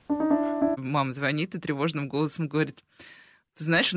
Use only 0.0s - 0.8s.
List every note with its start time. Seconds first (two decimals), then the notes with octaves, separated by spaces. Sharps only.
0.10 D4
0.20 D#4
0.30 D4 E4
0.62 D4 E4